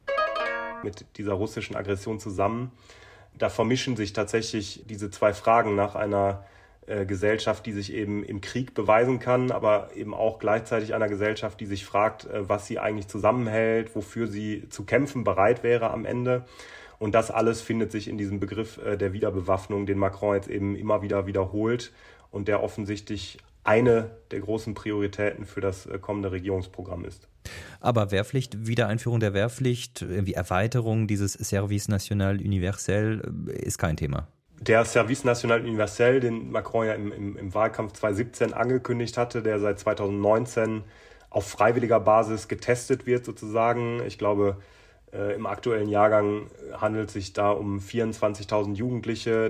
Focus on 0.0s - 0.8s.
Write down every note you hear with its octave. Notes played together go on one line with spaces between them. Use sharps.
E4 C#5
D#5
C#5
A#3 D#5
C#5